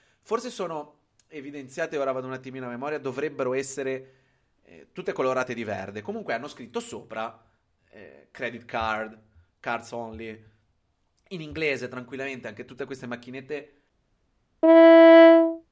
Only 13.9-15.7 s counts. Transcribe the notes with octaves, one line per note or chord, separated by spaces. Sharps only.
E4